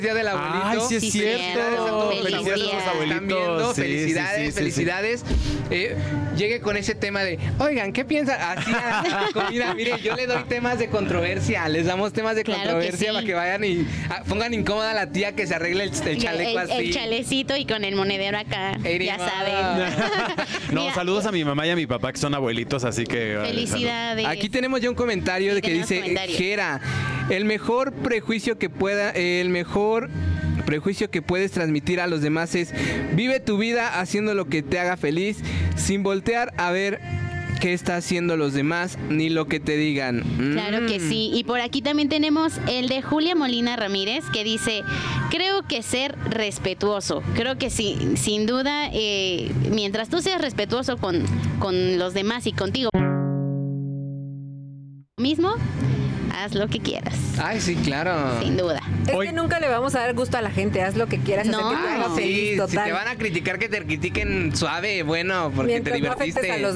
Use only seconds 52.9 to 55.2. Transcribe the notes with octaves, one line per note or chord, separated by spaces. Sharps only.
C#3 F#3